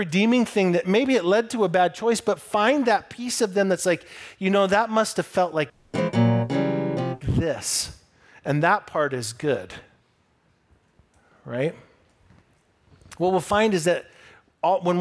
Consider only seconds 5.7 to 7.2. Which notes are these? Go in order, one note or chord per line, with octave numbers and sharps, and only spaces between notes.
D3 E3 F3 G#3 C5
A#2 F3 F#3
C#3 E3 F#3 G3
C3 F3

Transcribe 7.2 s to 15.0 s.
this. And that part is good. Right? What we'll find is that all, when